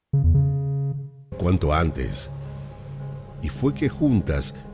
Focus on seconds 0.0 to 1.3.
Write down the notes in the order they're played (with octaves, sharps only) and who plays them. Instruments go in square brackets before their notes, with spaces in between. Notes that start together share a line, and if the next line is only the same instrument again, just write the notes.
[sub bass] C#3
E2
C#3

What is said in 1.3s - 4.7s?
cuanto antes. Y fue que juntas